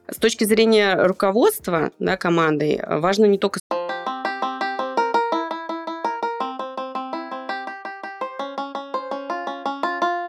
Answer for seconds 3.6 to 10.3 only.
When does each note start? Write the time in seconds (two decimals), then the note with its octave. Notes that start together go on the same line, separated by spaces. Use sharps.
3.71 F3
3.89 G4
4.06 C4
4.25 G4
4.42 C4
4.61 G4
4.79 C4
4.97 A#4
5.14 A#4
5.32 E4
5.51 E4
5.69 E4
5.87 E4
6.04 A#4
6.23 A#4
6.40 C4
6.59 C4
6.77 C4
6.95 C4
7.13 E4
7.31 C4
7.49 G4
7.67 G4
7.85 G4
8.03 G4
8.21 C5
8.39 C#4
8.58 C#4
8.75 C#4
8.94 C5
9.11 C#4
9.30 F4
9.47 C#4
9.66 C#4
9.83 F4
10.02 F4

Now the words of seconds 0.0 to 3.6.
С точки зрения руководства, да, командой, важно не только